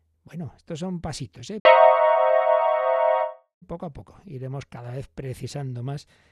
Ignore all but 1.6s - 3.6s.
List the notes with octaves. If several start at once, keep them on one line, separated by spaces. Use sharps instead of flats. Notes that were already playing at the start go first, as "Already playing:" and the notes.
C5 D#5 E5 F#5 A#5 C#6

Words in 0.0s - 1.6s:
Bueno, estos son pasitos, ¿eh?